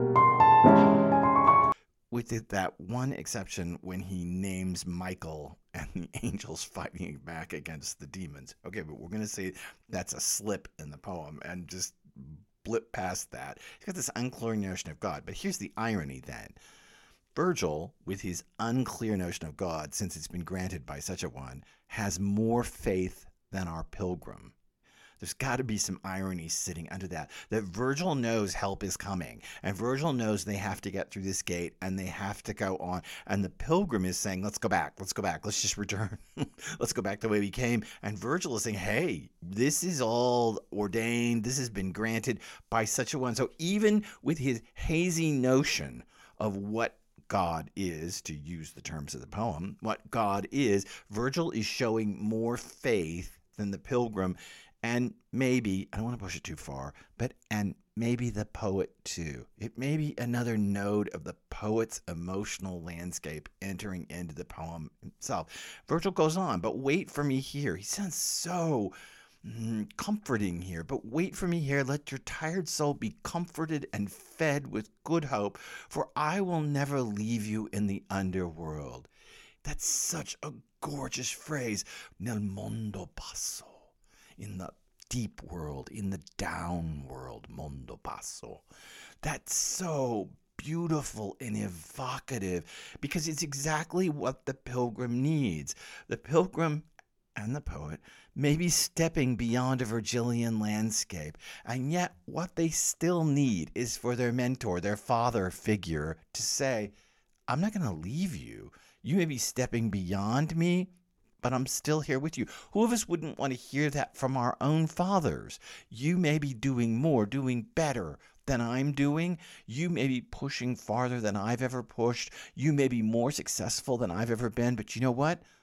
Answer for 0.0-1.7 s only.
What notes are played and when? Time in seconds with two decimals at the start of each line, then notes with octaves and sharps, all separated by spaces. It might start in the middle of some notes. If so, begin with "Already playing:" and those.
Already playing: B2 G3 A#3
0.16 C6
0.40 A5
0.64 C3 E3 G#3 C#4 E4
1.12 G#5
1.23 C6
1.36 C#6
1.47 C#6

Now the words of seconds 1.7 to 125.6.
with that one exception when he names Michael and the angels fighting back against the demons. Okay, but we're going to say that's a slip in the poem and just blip past that. He's got this unclear notion of God. But here's the irony then. Virgil, with his unclear notion of God, since it's been granted by such a one, has more faith than our pilgrim. There's got to be some irony sitting under that. That Virgil knows help is coming, and Virgil knows they have to get through this gate and they have to go on. And the pilgrim is saying, Let's go back, let's go back, let's just return, let's go back the way we came. And Virgil is saying, Hey, this is all ordained, this has been granted by such a one. So even with his hazy notion of what God is, to use the terms of the poem, what God is, Virgil is showing more faith than the pilgrim and maybe I don't want to push it too far, but and maybe the poet too. It may be another node of the poet's emotional landscape entering into the poem itself. Virgil goes on, but wait for me here. He sounds so mm, comforting here, but wait for me here. Let your tired soul be comforted and fed with good hope, for I will never leave you in the underworld. That's such a gorgeous phrase. Nel mondo basso in the deep world, in the down world, mondo basso. That's so beautiful and evocative because it's exactly what the pilgrim needs. The pilgrim and the poet may be stepping beyond a Virgilian landscape, and yet what they still need is for their mentor, their father figure, to say, I'm not going to leave you. You may be stepping beyond me, but I'm still here with you. Who of us wouldn't want to hear that from our own fathers? You may be doing more, doing better than I'm doing. You may be pushing farther than I've ever pushed. You may be more successful than I've ever been, but you know what?